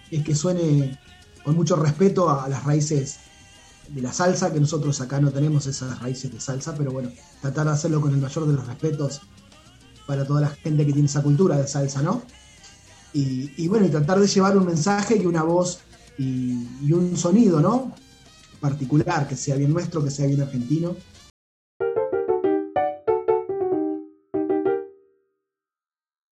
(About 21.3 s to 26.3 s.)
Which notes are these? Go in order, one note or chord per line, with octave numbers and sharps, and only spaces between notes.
G4 A#4
A4 C5
G4 A#4
F#4 A4
D#4 G4
D5 F#5
F#4 A4
F#4 A4
G4
F#4
D#4 G4
D#4 G4
D#4 G4
G4 A#4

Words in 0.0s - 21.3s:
Es que suene con mucho respeto a las raíces de la salsa, que nosotros acá no tenemos esas raíces de salsa, pero bueno, tratar de hacerlo con el mayor de los respetos para toda la gente que tiene esa cultura de salsa, ¿no? Y, y bueno, y tratar de llevar un mensaje que una voz y, un sonido, ¿no? Particular, que sea bien nuestro, que sea bien argentino.